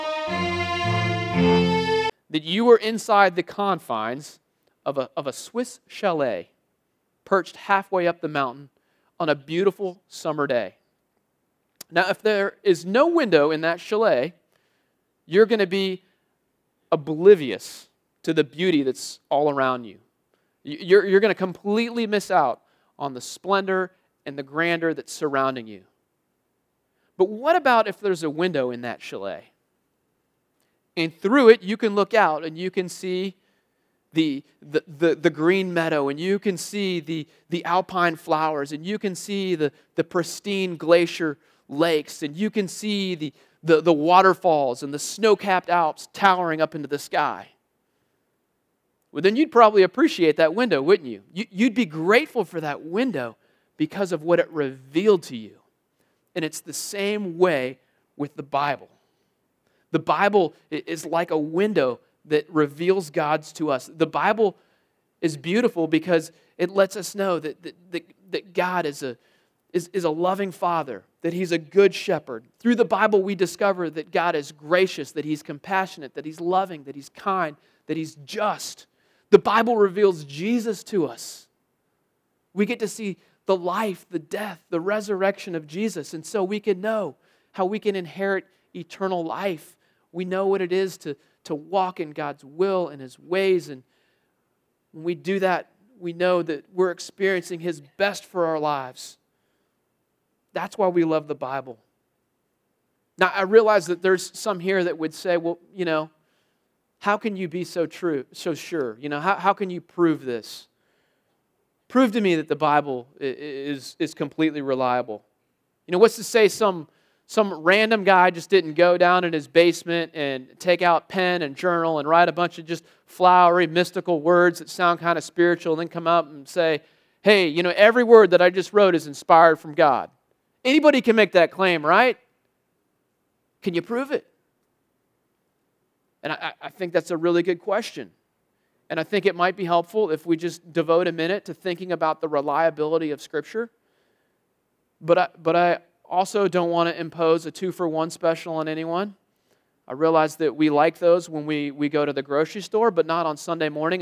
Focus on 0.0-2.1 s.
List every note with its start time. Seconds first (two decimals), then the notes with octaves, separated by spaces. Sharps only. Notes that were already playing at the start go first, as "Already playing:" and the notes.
Already playing: D#4
0.29 F#2 F3 F4
0.80 A2 F3
1.32 F2 C3 F3 A4